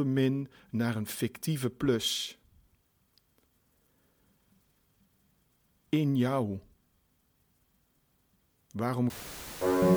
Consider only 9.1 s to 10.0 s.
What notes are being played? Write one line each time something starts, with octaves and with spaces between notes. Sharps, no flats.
F#2
F3 F#3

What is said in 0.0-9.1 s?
min naar een fictieve plus. In jou Waarom